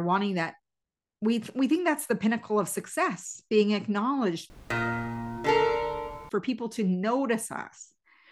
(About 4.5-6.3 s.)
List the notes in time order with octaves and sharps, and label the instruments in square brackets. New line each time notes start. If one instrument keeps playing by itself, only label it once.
[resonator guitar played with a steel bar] A#2
D3 A4 A#4